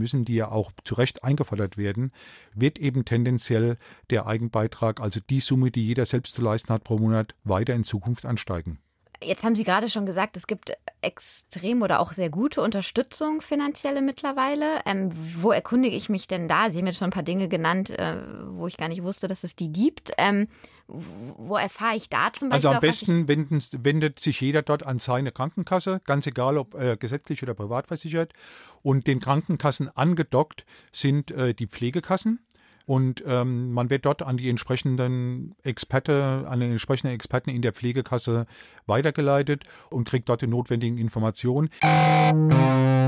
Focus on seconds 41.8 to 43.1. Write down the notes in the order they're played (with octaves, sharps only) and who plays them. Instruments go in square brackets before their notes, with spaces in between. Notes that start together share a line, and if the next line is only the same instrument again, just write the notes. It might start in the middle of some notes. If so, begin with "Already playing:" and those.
[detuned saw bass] D#3 [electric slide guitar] C5 F#5 G5
[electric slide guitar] C3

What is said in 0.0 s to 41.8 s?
müssen, die ja auch zu Recht eingefordert werden, wird eben tendenziell der Eigenbeitrag, also die Summe, die jeder selbst zu leisten hat pro Monat, weiter in Zukunft ansteigen. Jetzt haben Sie gerade schon gesagt, es gibt extrem oder auch sehr gute Unterstützung finanzielle mittlerweile. Ähm, wo erkundige ich mich denn da? Sie haben jetzt schon ein paar Dinge genannt, äh, wo ich gar nicht wusste, dass es die gibt. Ähm, wo erfahre ich da zum Beispiel? Also am besten wenden, wendet sich jeder dort an seine Krankenkasse, ganz egal ob äh, gesetzlich oder privat versichert. Und den Krankenkassen angedockt sind äh, die Pflegekassen. Und ähm, man wird dort an die entsprechenden Experte, an den entsprechenden Experten in der Pflegekasse weitergeleitet und kriegt dort die notwendigen Informationen.